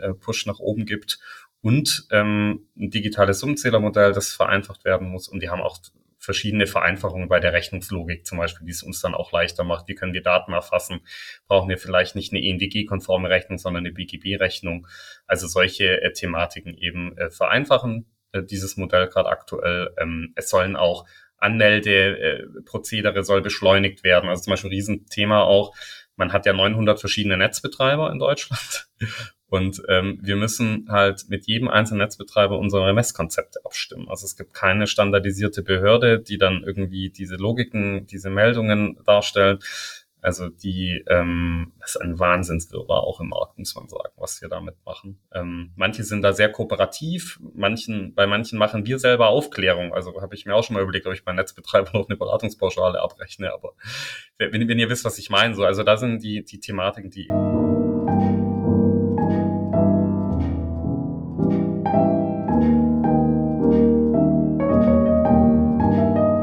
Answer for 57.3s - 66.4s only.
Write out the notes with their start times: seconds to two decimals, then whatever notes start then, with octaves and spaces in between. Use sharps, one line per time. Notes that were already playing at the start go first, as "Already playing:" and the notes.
Already playing: G1 G2 D#3 A#3 D#5 E5
57.52 G1 G2 D#3 A#3
58.07 G1 G2 E3 A#3 G5
58.63 G1 G2 E3 A#3
59.18 G1 G2 E3 G#3 G#5
59.73 G1 G2 E3 G#3 E5
60.28 E1 E2 C#3
60.83 E1 E2 C#3
61.38 G#2 E3 G3 C#4
61.86 G5
61.93 G#2 E3 G3 C#4 E5
62.48 D#2 D#3 G#3 B3 G#5
63.04 D#2 D#3 G#3 B3 G5
63.59 D#2 D#3 G3 A#3 C#4
64.14 D#2 D#3 G3 A#3 C#4 E5
64.60 C#5
64.69 E1 D#2 C#3 G3 C#4 D#5
64.87 C#5
65.06 D#5
65.24 E1 D#2 C#3 G3 C#4 G5
65.80 G2 D#3 A#3 G#5
65.98 E5
66.16 D#5